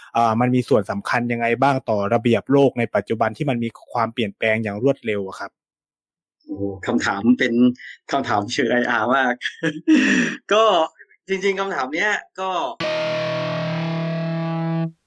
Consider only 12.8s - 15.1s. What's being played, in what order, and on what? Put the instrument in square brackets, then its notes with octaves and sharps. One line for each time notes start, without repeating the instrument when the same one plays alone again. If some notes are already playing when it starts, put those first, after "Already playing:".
[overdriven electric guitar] E3 D#5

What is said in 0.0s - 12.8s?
มันมีส่วนสำคัญยังไงบ้างต่อระเบียบโลกในปัจจุบันที่มันมีความเปลี่ยนแปลงอย่างรวดเร็วครับโอ้คำถามเป็นคำถามเชิงไออามากก็จริง ๆคำถามเนี้ยก็